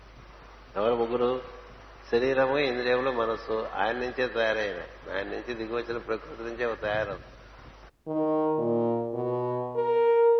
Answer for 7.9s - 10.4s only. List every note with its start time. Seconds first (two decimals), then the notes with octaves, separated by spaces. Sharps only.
8.07 D#3
8.58 A#2
9.14 B2
9.75 A#4